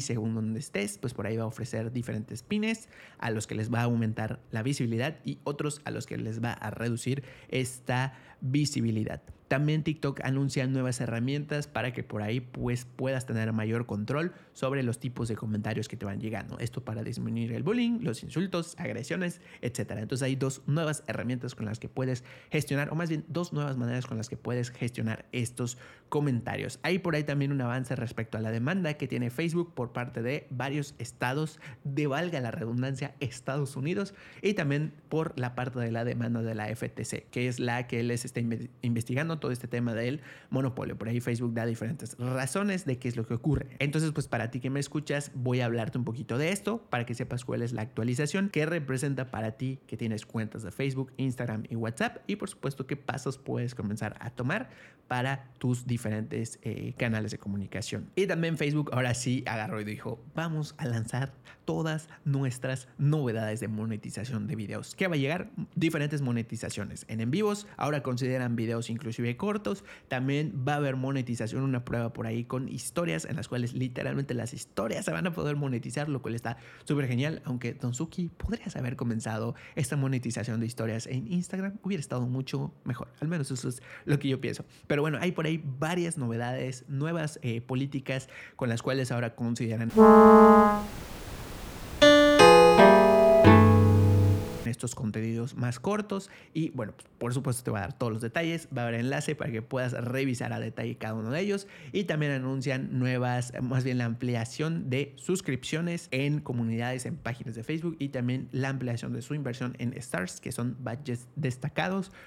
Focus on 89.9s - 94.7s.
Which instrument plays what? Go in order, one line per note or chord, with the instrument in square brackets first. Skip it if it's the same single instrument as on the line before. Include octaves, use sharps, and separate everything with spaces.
[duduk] G#3 [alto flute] A3
[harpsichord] D4
[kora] F3 [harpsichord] G#4 [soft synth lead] B4
[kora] G3 A#3 [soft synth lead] E5
[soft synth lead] G2 [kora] E3 A3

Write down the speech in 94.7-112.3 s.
estos contenidos más cortos. Y bueno, pues, por supuesto te va a dar todos los detalles, va a haber enlace para que puedas revisar a detalle cada uno de ellos. Y también anuncian nuevas, más bien la ampliación de suscripciones en comunidades, en páginas de Facebook y también la ampliación de su inversión en Stars, que son badges destacados